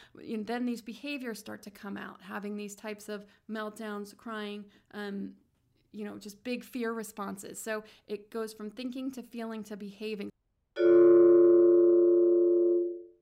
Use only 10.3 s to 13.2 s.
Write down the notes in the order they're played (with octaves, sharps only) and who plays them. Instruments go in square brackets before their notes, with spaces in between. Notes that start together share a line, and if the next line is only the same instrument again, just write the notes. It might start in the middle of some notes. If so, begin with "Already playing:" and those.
[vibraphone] F4 F#4 A4 C#5 D5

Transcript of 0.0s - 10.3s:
And then these behaviors start to come out, having these types of meltdowns, crying, um, you know, just big fear responses. So it goes from thinking to feeling to behaving.